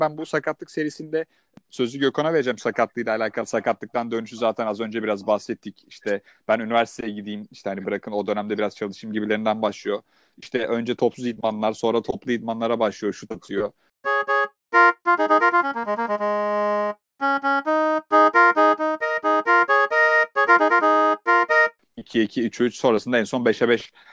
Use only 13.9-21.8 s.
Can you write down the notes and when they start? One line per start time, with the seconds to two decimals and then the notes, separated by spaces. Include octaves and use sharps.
14.05 G#4 C#5
14.28 G#4 C#5
14.73 F4 A#4
15.06 F4
15.19 D#4 G#4
15.29 D#4 G#4
15.41 F4 A#4
15.53 F4
15.63 C#4
15.75 A#3
15.86 G#3
15.98 A#3
16.08 G#3
16.19 G#3
17.21 C#4
17.43 C#4
17.66 D#4
18.12 D#4 G#4
18.35 F4 A#4
18.56 D#4 G#4
18.79 D#4
19.01 A#4 D#5
19.24 D#4 G#4
19.46 F4 A#4
19.69 G#4 C#5
19.91 A#4 D#5
20.36 G#4 C#5
20.48 F4 A#4
20.60 D#4 G#4
20.70 F4 A#4
20.81 D#4 G#4
21.27 F4 A#4
21.49 A#4 D#5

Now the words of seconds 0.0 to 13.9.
Ben bu sakatlık serisinde sözü Gökhan'a vereceğim sakatlığıyla alakalı. Sakatlıktan dönüşü zaten az önce biraz bahsettik. İşte ben üniversiteye gideyim, işte hani bırakın o dönemde biraz çalışayım gibilerinden başlıyor. İşte önce topsuz idmanlar, sonra toplu idmanlara başlıyor, şut atıyor.